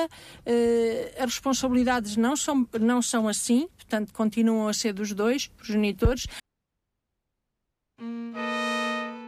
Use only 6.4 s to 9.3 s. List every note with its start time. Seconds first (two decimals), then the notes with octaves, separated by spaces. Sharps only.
7.98 A#3
8.35 A#3 A4 B4 D#5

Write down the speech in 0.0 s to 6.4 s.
Uh, as responsabilidades não são, não são assim, portanto, continuam a ser dos dois progenitores.